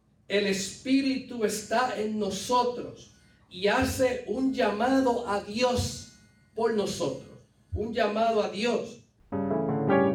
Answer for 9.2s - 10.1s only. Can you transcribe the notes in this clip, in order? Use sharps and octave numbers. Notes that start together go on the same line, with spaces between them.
G2 C#3
E3 A3 E4
A2 D3
G2 G3 C#4 G4 C#5